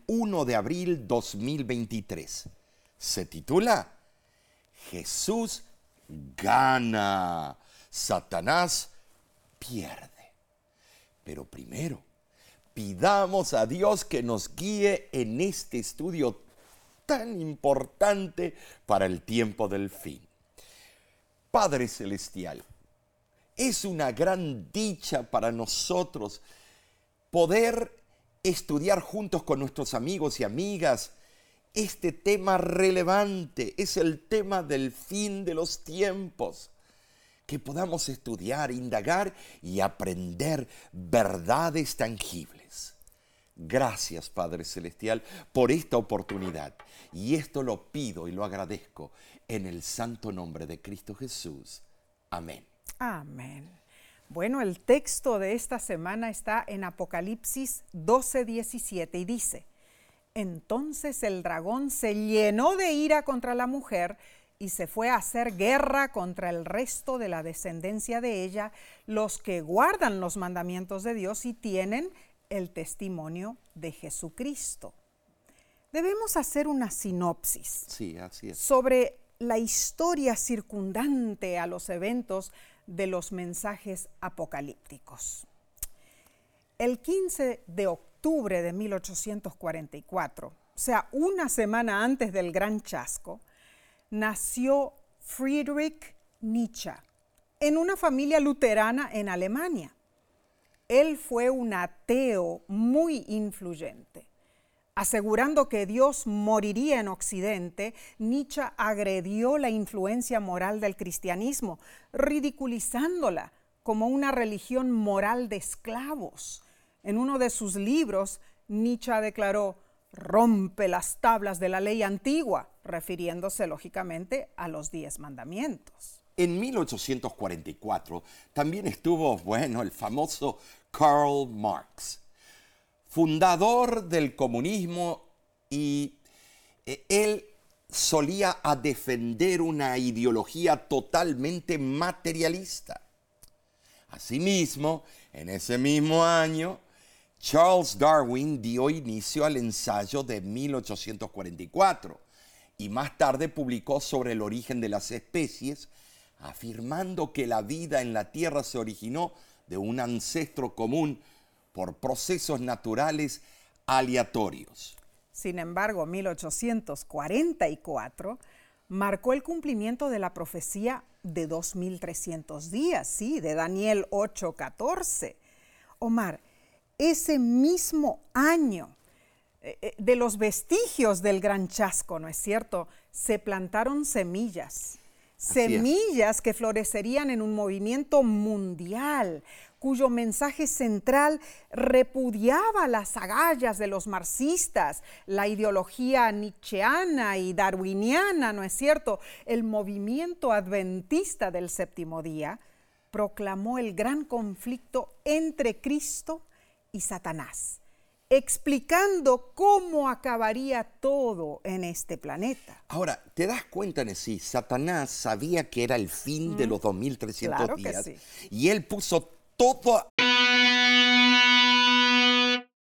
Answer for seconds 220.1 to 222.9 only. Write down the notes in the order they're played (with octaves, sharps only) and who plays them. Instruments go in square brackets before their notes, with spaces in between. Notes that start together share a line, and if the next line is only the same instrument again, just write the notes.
[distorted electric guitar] B3 B4